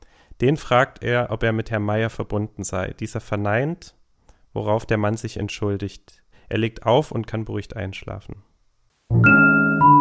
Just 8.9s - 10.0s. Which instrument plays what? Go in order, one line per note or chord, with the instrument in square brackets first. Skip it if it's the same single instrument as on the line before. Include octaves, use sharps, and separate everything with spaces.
[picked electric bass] A#2 F3
[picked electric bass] D#3 G#3 C#4 [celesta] F6 E7
[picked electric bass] D3 [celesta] B5